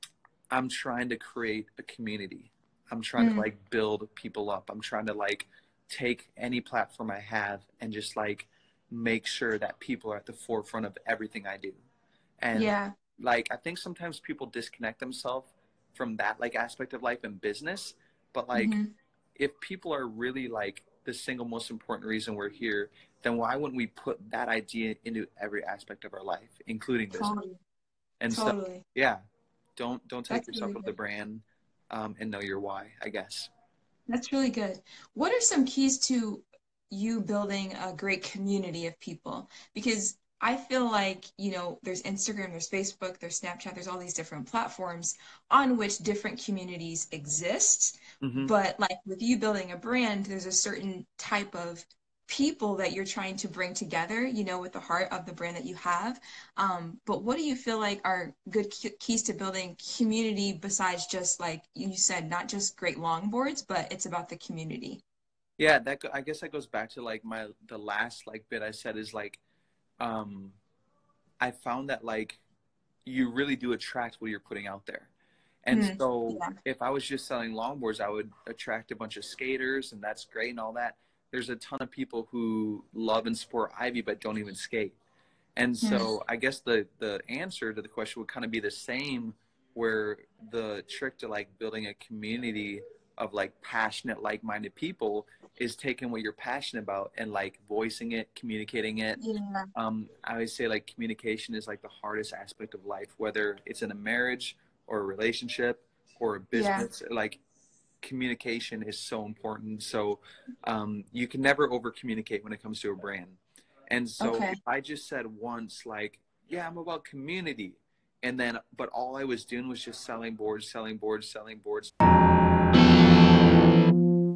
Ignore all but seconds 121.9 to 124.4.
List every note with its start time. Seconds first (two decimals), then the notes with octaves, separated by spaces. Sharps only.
122.00 E1 F2 A#5
122.74 E3 F3 B3 A4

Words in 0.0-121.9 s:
I'm trying to create a community I'm trying mm. to like build people up. I'm trying to like take any platform I have and just like make sure that people are at the forefront of everything I do. And yeah. like I think sometimes people disconnect themselves from that like aspect of life and business. But like mm-hmm. if people are really like the single most important reason we're here, then why wouldn't we put that idea into every aspect of our life, including business? Totally. And totally. so yeah, don't don't take That's yourself really out of the brand um, and know your why, I guess. That's really good. What are some keys to you building a great community of people? Because I feel like, you know, there's Instagram, there's Facebook, there's Snapchat, there's all these different platforms on which different communities exist. Mm-hmm. But like with you building a brand, there's a certain type of people that you're trying to bring together, you know, with the heart of the brand that you have. Um, but what do you feel like are good keys to building community besides just like you said, not just great longboards, but it's about the community? Yeah, that I guess that goes back to like my the last like bit I said is like, um, I found that like you really do attract what you're putting out there. And mm, so yeah. if I was just selling longboards, I would attract a bunch of skaters and that's great and all that there's a ton of people who love and support Ivy but don't even skate. And so I guess the the answer to the question would kind of be the same where the trick to like building a community of like passionate like-minded people is taking what you're passionate about and like voicing it communicating it yeah. um, i always say like communication is like the hardest aspect of life whether it's in a marriage or a relationship or a business yeah. like communication is so important so um, you can never over communicate when it comes to a brand and so okay. if i just said once like yeah i'm about community and then but all i was doing was just selling boards selling boards selling boards